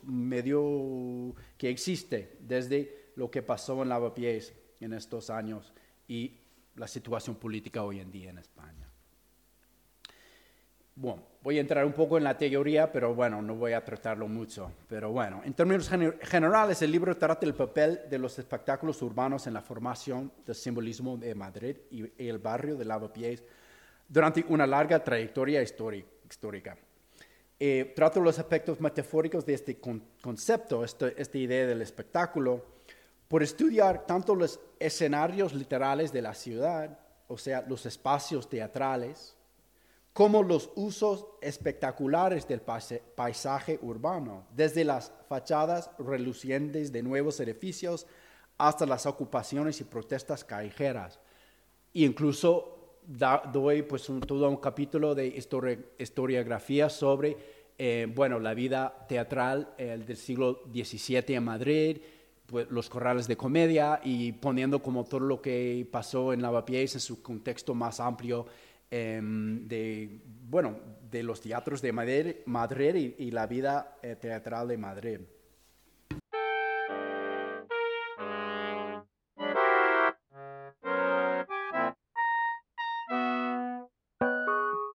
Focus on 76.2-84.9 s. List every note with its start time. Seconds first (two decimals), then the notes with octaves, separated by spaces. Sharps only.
76.34 A4 G5
76.89 G2 A3 D4 G4 D#5 G5
77.71 A#4
78.19 G2 G#3
79.39 F#3 G#3 D4 B5
79.55 E4 F#4 G4 A#4 C5 E5
80.32 C#3
80.84 F#3 B3 C#4 A#4 C5
81.50 G4 G#5 D6
81.73 A#2 F3 C4 E4 E5
82.17 A#5
82.79 A#5
83.10 B3 F#4 E5
84.21 B3 C#5 D#5 G5 F#6
84.47 G#4 C#6 D#6